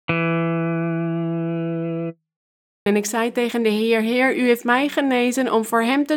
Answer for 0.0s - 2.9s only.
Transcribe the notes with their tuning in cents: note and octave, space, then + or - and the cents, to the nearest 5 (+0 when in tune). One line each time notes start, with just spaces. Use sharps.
E3 +15